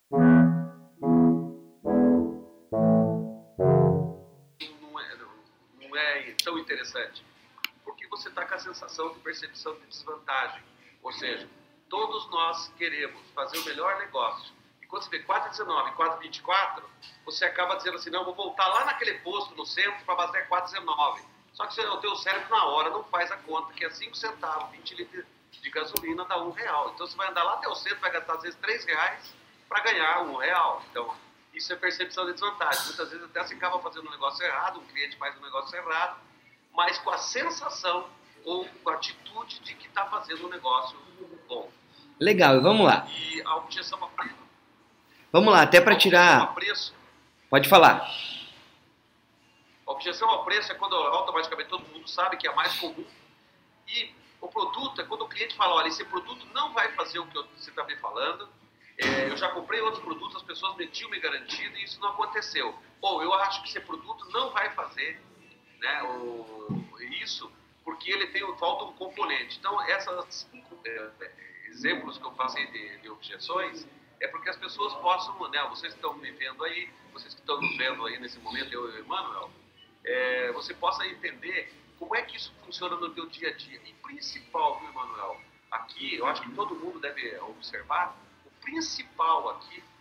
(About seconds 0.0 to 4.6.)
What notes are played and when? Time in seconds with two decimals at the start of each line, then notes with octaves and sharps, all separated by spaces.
0.11 C#3 E3 B3
0.98 C#3 E3 B3 E4
1.85 E2 D3 G#3 B3 E4
2.72 A2 E3 A3
3.58 F#2 C#3 E3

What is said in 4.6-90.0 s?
não, é, não é tão interessante? Porque você está com a sensação de percepção de desvantagem. Ou seja, todos nós queremos fazer o melhor negócio. E quando você vê 4,19 e 4,24, você acaba dizendo assim, não, vou voltar lá naquele posto no centro para abastecer 4,19. Só que o teu cérebro na hora não faz a conta, que é 5 centavos, 20 litros de gasolina dá um real. Então você vai andar lá até o centro, vai gastar às vezes três reais para ganhar um real. Então isso é percepção de desvantagem. Muitas vezes até você acaba fazendo um negócio errado, um cliente faz um negócio errado, mas com a sensação ou com a atitude de que está fazendo um negócio bom. Legal, vamos lá. E a objeção a preço. Vamos lá, até para tirar. A preço. Pode falar. A objeção ao preço é quando automaticamente todo mundo sabe que é a mais comum e o produto é quando o cliente fala, olha, esse produto não vai fazer o que você está me falando. É, eu já comprei outros produtos, as pessoas metiam me garantido e isso não aconteceu. Ou eu acho que esse produto não vai fazer né, o, isso porque ele tem falta um componente. Então, esses é, exemplos que eu passei de, de, objeções é porque as pessoas possam, né, vocês que estão me vendo aí, vocês que estão nos vendo aí nesse momento, eu e o Emanuel, é, você possa entender como é que isso funciona no teu dia a dia? E principal, viu, Emanuel? Aqui, eu acho que todo mundo deve observar, o principal aqui